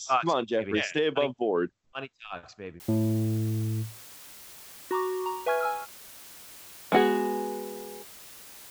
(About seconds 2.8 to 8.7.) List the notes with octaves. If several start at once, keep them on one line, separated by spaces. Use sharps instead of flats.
A2
F#4 A#5 C#6 D6
A#5
B4 E5 G#5 C#6 F6 G#6
G#5 E6 F6
G#3 B3 F#4 G#4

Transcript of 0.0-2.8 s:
talks, Come on, Jeffrey, baby. stay above Money- board. Money talks, baby.